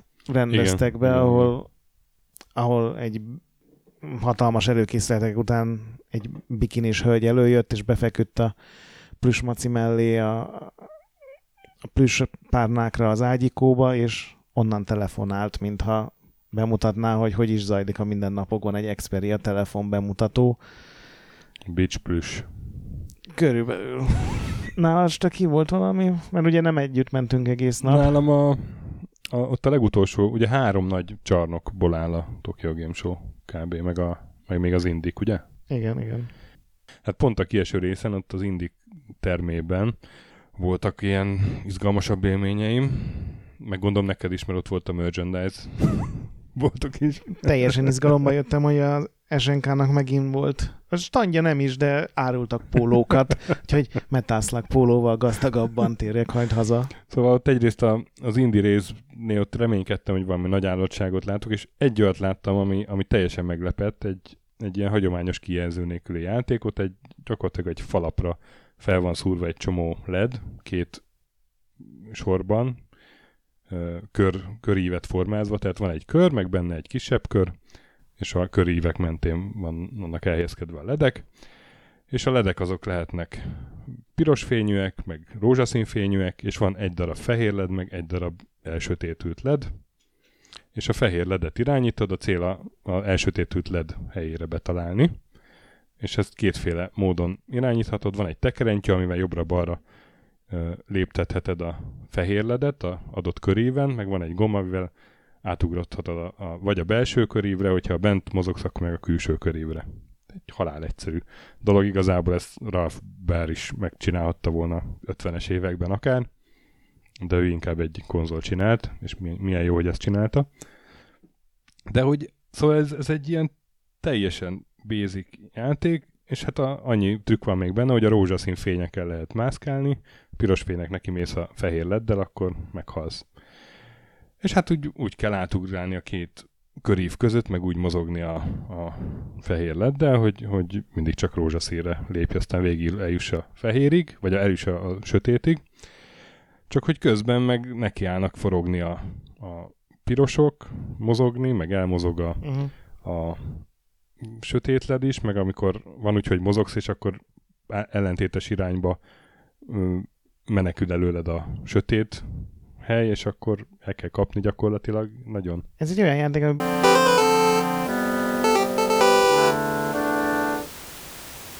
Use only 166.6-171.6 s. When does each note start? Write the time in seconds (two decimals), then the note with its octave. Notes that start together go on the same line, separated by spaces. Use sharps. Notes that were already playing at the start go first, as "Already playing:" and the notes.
Already playing: D3 F3 C4
166.84 G4 B4
166.95 C5
167.07 B4
167.18 D3 F3 C4 A4
167.87 F2 C3 G3 B3
168.44 A4
168.55 F2 C3 G3 B3 G4
168.77 A4
168.91 A4
169.01 G4 B4
169.24 E2 D3 A3 D4
169.92 E2 D3 A3 D4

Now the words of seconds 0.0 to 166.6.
rendeztek Igen. be, ahol, ahol egy hatalmas előkészületek után egy bikinis hölgy előjött, és befeküdt a plüsmaci mellé a, a plüss párnákra az ágyikóba, és onnan telefonált, mintha bemutatná, hogy hogy is zajlik a mindennapokon egy Xperia telefon bemutató. Beach Plüss. Körülbelül. Nála csak ki volt valami? Mert ugye nem együtt mentünk egész nap. Nálam a, a, ott a legutolsó, ugye három nagy csarnokból áll a Tokyo Game Show kb. meg, a, meg még az Indik, ugye? Igen, igen. Hát pont a kieső részen, ott az Indik termében voltak ilyen izgalmasabb élményeim, meg gondolom neked is, mert ott volt a merchandise. voltak is. Teljesen izgalomba jöttem, hogy az SNK-nak megint volt. A standja nem is, de árultak pólókat, úgyhogy metászlak pólóval gazdagabban térjek hajt haza. Szóval ott egyrészt a, az Indi résznél ott reménykedtem, hogy valami nagy állatságot látok, és egy olyat láttam, ami, ami teljesen meglepett, egy, egy ilyen hagyományos kijelző nélküli játékot, egy, gyakorlatilag egy falapra fel van szúrva egy csomó LED, két sorban, kör, körívet formázva, tehát van egy kör, meg benne egy kisebb kör, és a körívek mentén van, vannak elhelyezkedve a ledek, és a ledek azok lehetnek piros fényűek, meg rózsaszín fényűek, és van egy darab fehér led, meg egy darab elsötétült led, és a fehér ledet irányítod, a cél a, a elsötétült led helyére betalálni, és ezt kétféle módon irányíthatod. Van egy tekerentje, amivel jobbra-balra léptetheted a fehér ledet a adott köríven, meg van egy gomb, amivel átugrothatod a, a, vagy a belső körívre, hogyha bent mozogsz, akkor meg a külső körívre. Egy halál egyszerű dolog, igazából ezt Ralph Baer is megcsinálhatta volna 50-es években akár, de ő inkább egy konzol csinált, és mi- milyen jó, hogy ezt csinálta. De hogy, szóval ez, ez egy ilyen teljesen basic játék, és hát a, annyi trükk van még benne, hogy a rózsaszín fényekkel lehet mászkálni, piros fénynek neki mész a fehér leddel, akkor meghalsz. És hát úgy, úgy kell átugrálni a két körív között, meg úgy mozogni a, a fehér leddel, hogy, hogy mindig csak rózsaszínre lépj, aztán végig eljuss a fehérig, vagy eljuss a, a sötétig. Csak hogy közben meg nekiállnak forogni a, a pirosok, mozogni, meg elmozog a, uh-huh. a sötét led is, meg amikor van úgy, hogy mozogsz, és akkor ellentétes irányba menekül előled a sötét hely, és akkor el kell kapni gyakorlatilag nagyon. Ez egy olyan játék, hogy